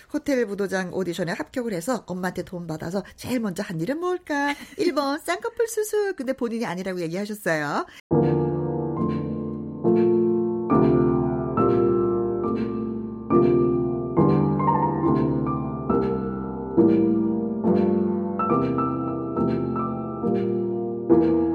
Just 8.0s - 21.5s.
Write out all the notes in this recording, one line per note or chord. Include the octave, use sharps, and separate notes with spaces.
E2 D3 F3 A#3
F2 D3 A3 C6
A#2 F3 A3
D2 C3 F3 D6
C2 A#2 G3 A#3 E6
C2 A#2 A3 D6
D2 C3 F3 A#3 D6
E2 D3 G3 C6
C6
A#5
A5
A#5
D2 C3 E3 C6
D6
C2 C3 G3 A#3 E6
A2 E3 G3 A#3
G2 F3 A3
E6
E2 C3 E3 A#3 D6
E6
E6
E2 C3 F3 A3 E6
E6
D6
A#2 G3 A#3
E2 E3 A#3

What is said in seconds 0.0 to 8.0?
호텔 부도장 오디션에 합격을 해서 엄마한테 돈 받아서 제일 먼저 한 일은 뭘까? 1번 쌍꺼풀 수술. 근데 본인이 아니라고 얘기하셨어요.